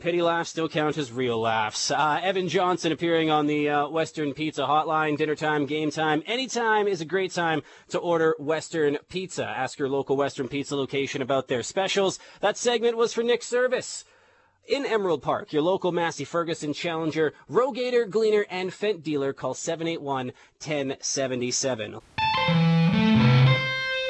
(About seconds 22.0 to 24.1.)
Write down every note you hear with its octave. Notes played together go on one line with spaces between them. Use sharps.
A5
C5 C6
E3
A3
C3 B4
C5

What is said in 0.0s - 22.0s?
Pity laughs still count as real laughs. Uh, Evan Johnson appearing on the uh, Western Pizza Hotline. Dinner time, game time, anytime is a great time to order Western Pizza. Ask your local Western Pizza location about their specials. That segment was for Nick Service. In Emerald Park, your local Massey Ferguson Challenger, Rogator, Gleaner, and Fendt dealer call 781-1077.